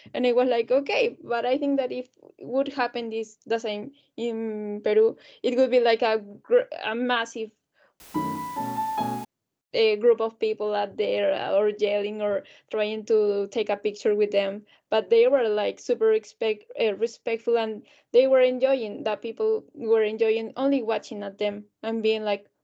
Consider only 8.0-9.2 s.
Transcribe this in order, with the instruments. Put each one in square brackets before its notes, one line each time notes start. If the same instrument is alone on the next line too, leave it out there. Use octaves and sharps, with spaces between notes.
[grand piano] F#2 D#3 A3 C#4 B5
B5
B2 A3 C#4 A5
A5
B2 A3 C#4 G#5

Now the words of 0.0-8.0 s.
And it was like, okay, but I think that if would happen this the same in Peru, it would be like a a massive